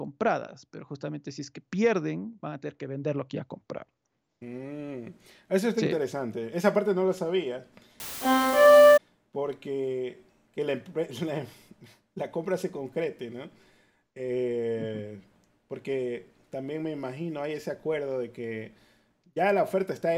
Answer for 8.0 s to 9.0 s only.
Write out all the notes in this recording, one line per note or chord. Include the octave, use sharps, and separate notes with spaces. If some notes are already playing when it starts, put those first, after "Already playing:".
C4
D5